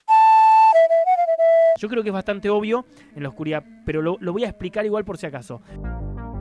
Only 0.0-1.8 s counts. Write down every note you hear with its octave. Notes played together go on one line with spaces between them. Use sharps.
A5
E5
E5
F#5
F5
E5
E5